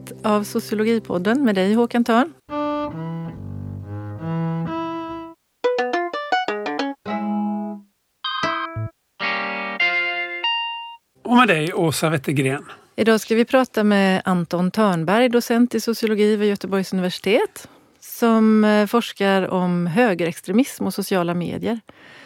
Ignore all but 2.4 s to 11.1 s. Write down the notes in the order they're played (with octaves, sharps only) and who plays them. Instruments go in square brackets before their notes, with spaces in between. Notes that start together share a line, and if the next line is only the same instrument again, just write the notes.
[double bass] D4
E3
G1
G#2
E3
E4
[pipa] B4
B3
F4
D5
F#5
G#3
D3
C#4
[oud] G#3 E4 E5
[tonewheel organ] C6 D#6 G6
[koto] E4
[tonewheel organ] A2
[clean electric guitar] G3 A#3 C#4 G4
F4 C5 F5
A#5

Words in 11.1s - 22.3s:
Och med dig Åsa Wettergren. Idag ska vi prata med Anton Törnberg, docent i sociologi vid Göteborgs universitet som eh, forskar om högerextremism och sociala medier.